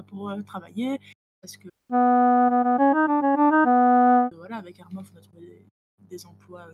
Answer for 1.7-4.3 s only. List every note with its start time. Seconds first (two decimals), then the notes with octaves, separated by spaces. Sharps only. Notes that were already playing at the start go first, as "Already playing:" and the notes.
1.92 B3
2.50 B3
2.64 B3
2.79 C#4
2.94 D#4
3.08 D4
3.22 C#4
3.36 D4
3.51 D#4
3.66 B3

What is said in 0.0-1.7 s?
pour euh, travailler, parce que